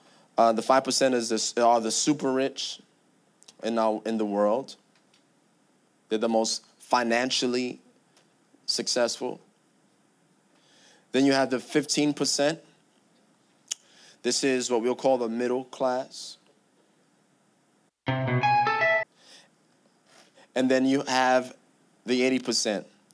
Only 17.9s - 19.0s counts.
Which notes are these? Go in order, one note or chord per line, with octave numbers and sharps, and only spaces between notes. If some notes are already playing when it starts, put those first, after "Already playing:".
C3
B2
G#5
A4
E5